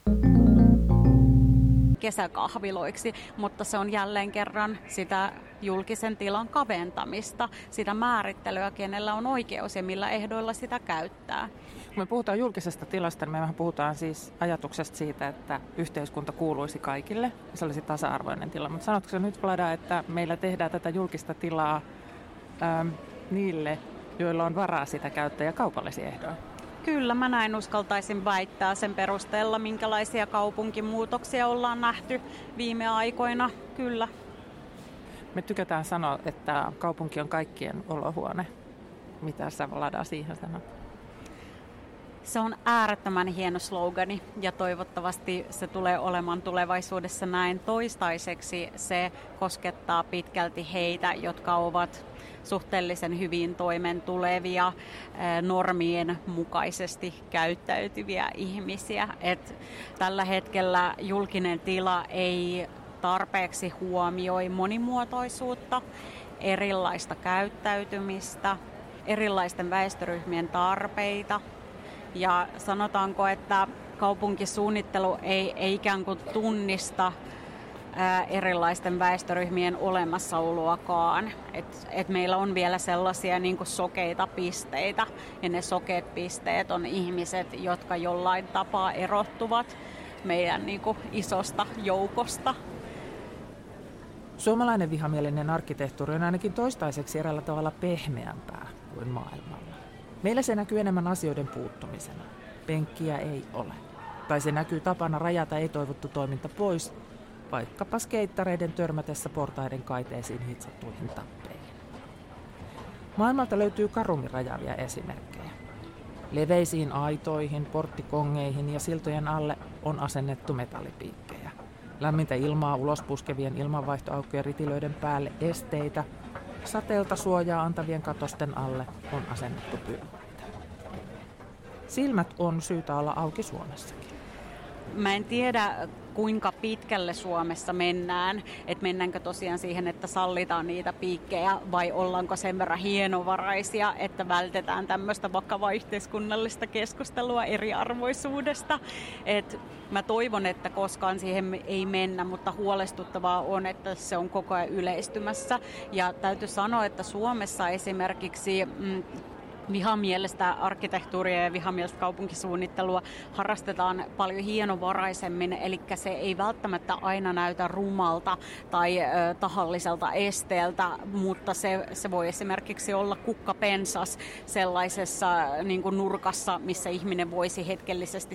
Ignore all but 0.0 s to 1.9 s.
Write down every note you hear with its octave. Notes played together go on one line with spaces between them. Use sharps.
A#1 G#3
A#2 F3 C4
A#1 A#3
G#3
A#2 F3 A#3
A#1
A#2 F3
A#1 C3 C4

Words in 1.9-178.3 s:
kesäkahviloiksi, mutta se on jälleen kerran sitä julkisen tilan kaventamista, sitä määrittelyä, kenellä on oikeus ja millä ehdoilla sitä käyttää. Kun me puhutaan julkisesta tilasta, niin me puhutaan siis ajatuksesta siitä, että yhteiskunta kuuluisi kaikille, se olisi tasa-arvoinen tila. Mutta sanotko nyt Vlada, että meillä tehdään tätä julkista tilaa ähm, niille, joilla on varaa sitä käyttää ja kaupallisia ehdoin? Kyllä, mä näin uskaltaisin väittää sen perusteella, minkälaisia kaupunkimuutoksia ollaan nähty viime aikoina. Kyllä. Me tykätään sanoa, että kaupunki on kaikkien olohuone. Mitä sä Vlada siihen sanot? Se on äärettömän hieno slogani ja toivottavasti se tulee olemaan tulevaisuudessa näin. Toistaiseksi se koskettaa pitkälti heitä, jotka ovat suhteellisen hyvin toimen tulevia normien mukaisesti käyttäytyviä ihmisiä. Et tällä hetkellä julkinen tila ei tarpeeksi huomioi monimuotoisuutta, erilaista käyttäytymistä, erilaisten väestöryhmien tarpeita. Ja sanotaanko, että kaupunkisuunnittelu ei, ei ikään kuin tunnista erilaisten väestöryhmien olemassaoloakaan. Et, et meillä on vielä sellaisia niin sokeita pisteitä, ja ne sokeet pisteet on ihmiset, jotka jollain tapaa erottuvat meidän niin isosta joukosta. Suomalainen vihamielinen arkkitehtuuri on ainakin toistaiseksi eräällä tavalla pehmeämpää kuin maailmalla. Meillä se näkyy enemmän asioiden puuttumisena. Penkkiä ei ole. Tai se näkyy tapana rajata ei-toivottu toiminta pois vaikkapa skeittareiden törmätessä portaiden kaiteisiin hitsattuihin tappeihin. Maailmalta löytyy karummin rajaavia esimerkkejä. Leveisiin aitoihin, porttikongeihin ja siltojen alle on asennettu metallipiikkejä. Lämmintä ilmaa ulos puskevien ilmanvaihtoaukkojen ritilöiden päälle esteitä, sateelta suojaa antavien katosten alle on asennettu pyöräitä. Silmät on syytä olla auki Suomessakin. Mä en tiedä, kuinka pitkälle Suomessa mennään, että mennäänkö tosiaan siihen, että sallitaan niitä piikkejä vai ollaanko sen verran hienovaraisia, että vältetään tämmöistä vakavaa yhteiskunnallista keskustelua eriarvoisuudesta. Et mä toivon, että koskaan siihen ei mennä, mutta huolestuttavaa on, että se on koko ajan yleistymässä. Ja täytyy sanoa, että Suomessa esimerkiksi mm, vihamielistä arkkitehtuuria ja vihamielistä kaupunkisuunnittelua harrastetaan paljon hienovaraisemmin, eli se ei välttämättä aina näytä rumalta tai ö, tahalliselta esteeltä, mutta se, se voi esimerkiksi olla kukkapensas sellaisessa niin kuin nurkassa, missä ihminen voisi hetkellisesti